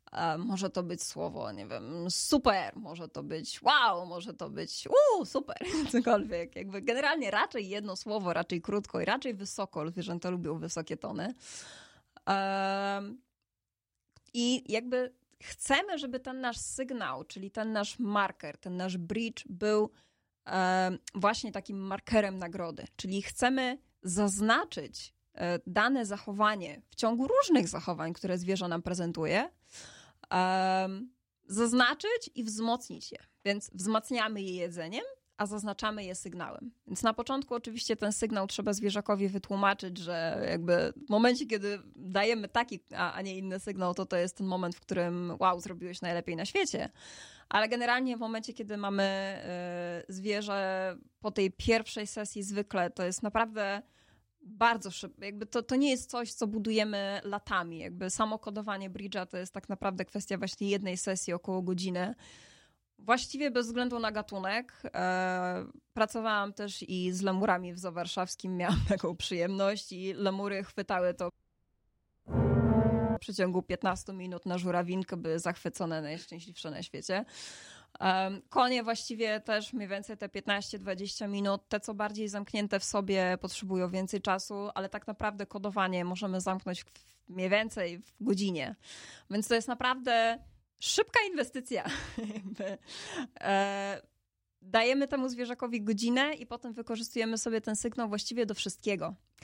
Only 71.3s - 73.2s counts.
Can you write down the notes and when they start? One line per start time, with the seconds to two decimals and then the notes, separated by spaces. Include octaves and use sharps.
72.30 G1 E2 C3 G3 A#3
72.66 A#2 A3 A#3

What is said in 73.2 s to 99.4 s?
w przeciągu 15 minut na żurawinkę, były zachwycone najszczęśliwsze na świecie. E, konie właściwie też mniej więcej te 15-20 minut. Te, co bardziej zamknięte w sobie, potrzebują więcej czasu, ale tak naprawdę kodowanie możemy zamknąć mniej więcej w godzinie. Więc to jest naprawdę szybka inwestycja. dajemy temu zwierzakowi godzinę i potem wykorzystujemy sobie ten sygnał właściwie do wszystkiego.